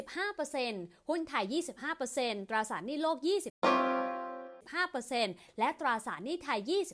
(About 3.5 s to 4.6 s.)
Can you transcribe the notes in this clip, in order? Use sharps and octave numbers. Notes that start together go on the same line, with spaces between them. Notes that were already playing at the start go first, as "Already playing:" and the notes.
C4 F4 G4 C#5 E5